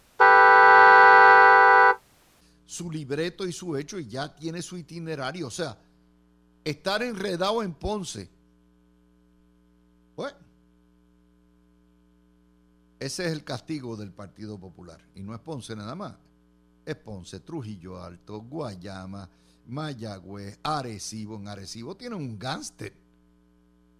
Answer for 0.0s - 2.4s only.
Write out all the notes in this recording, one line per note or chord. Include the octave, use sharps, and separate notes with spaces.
G4 A4 B4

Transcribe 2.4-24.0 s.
su libreto y su hecho y ya tiene su itinerario. O sea, estar enredado en Ponce. Bueno, ese es el castigo del Partido Popular. Y no es Ponce nada más. Es Ponce, Trujillo Alto, Guayama, Mayagüez, Arecibo. En Arecibo tienen un gánster.